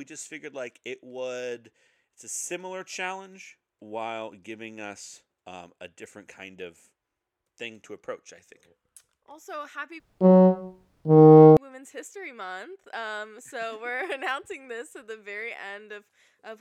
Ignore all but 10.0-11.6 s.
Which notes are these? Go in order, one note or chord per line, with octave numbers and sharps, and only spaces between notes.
F#3
D#3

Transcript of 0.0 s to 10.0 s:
just figured like it would, it's a similar challenge while giving us um, a different kind of thing to approach, I think. Also, happy